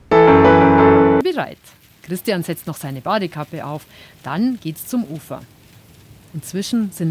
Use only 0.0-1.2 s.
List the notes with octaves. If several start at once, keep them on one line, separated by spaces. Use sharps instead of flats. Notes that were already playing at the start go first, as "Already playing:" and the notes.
E3 A4
F#2
E3 B4
F#2
F#2 A4
F#2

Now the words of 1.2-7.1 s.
bereit. Christian setzt noch seine Badekappe auf, dann geht's zum Ufer. Inzwischen sind